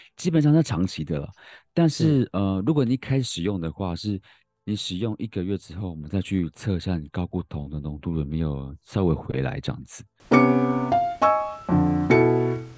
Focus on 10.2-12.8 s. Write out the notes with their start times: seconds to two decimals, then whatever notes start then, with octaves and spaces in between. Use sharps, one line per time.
10.31 C3 B3 C#4 D6 C#7
10.92 F5
11.22 D#5 G#5 C#6 E6
11.69 F2 D3
12.10 B2 E4 A4 C#7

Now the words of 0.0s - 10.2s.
基本上是长期的了，但是，是呃，如果你一开始使用的话是。你使用一个月之后，我们再去测一下你高固酮的浓度有没有稍微回来，这样子。